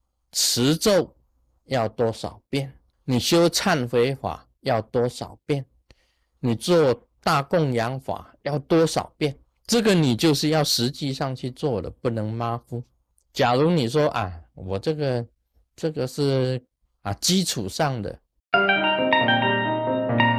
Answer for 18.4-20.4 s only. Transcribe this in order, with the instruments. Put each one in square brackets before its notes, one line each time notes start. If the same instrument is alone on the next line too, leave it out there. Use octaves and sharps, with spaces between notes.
[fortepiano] G3 [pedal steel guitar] F5
[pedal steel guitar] G5
[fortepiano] D#4
[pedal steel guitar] A#5
[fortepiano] C4
[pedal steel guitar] A#5
[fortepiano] A#2
[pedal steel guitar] G5
[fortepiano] G3 [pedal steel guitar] A#5
[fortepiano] D#4
C4
A#2
[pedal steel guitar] A#5